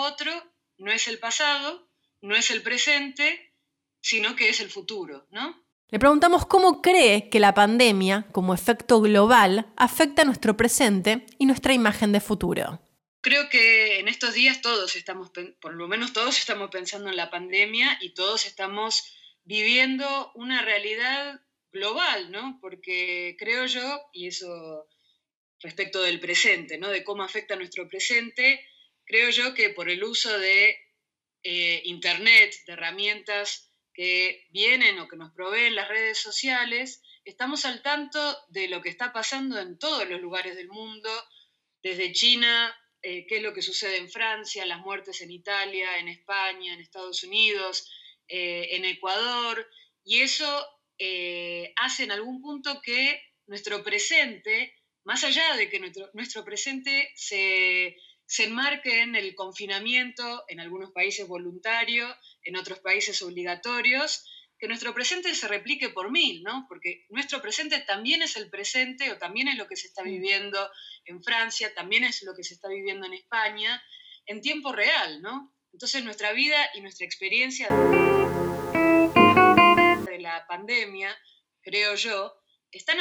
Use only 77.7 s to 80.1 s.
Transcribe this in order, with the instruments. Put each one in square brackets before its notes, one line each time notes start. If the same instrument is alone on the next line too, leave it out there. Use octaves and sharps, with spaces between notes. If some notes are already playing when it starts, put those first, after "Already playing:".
Already playing: [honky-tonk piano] F2 C#3 F3 G#3
[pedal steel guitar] G4
E4
[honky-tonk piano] G#2 F3 A#3 [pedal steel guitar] F4
[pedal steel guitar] F#4
F4
F4